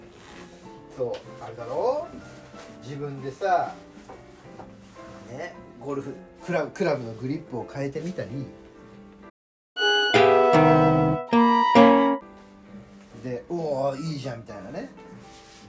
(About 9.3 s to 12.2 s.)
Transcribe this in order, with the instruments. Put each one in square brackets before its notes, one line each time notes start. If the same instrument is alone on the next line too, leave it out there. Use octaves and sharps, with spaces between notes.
[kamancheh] G#4 F#6
[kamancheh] B3 E5 [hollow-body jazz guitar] G4 G#4 F5
[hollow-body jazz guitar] C2 D#3
[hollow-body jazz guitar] A#3 [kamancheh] A#5 B5
[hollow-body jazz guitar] A#3 C#4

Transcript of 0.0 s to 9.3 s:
そう、あれだろ？自分でさ、ね、ゴルフクラブクラブのグリップを変えてみたり、